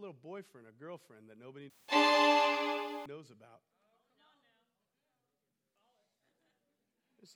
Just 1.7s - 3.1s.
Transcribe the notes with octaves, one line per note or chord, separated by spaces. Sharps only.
D4 G#4 A5 C6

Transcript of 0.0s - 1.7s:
a little boyfriend or girlfriend that nobody